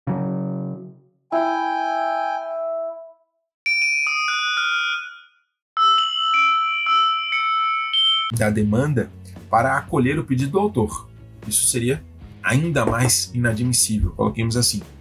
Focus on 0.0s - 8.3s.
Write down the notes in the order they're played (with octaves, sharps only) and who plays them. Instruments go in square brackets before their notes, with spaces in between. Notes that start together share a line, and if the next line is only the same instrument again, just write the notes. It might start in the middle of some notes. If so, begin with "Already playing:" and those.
[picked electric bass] C#3 F#3
[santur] E4 [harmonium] G5 G#5
[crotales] D7
D#7
D#6
F#6
F6
E6
F#7
D7
E6
C#7
G7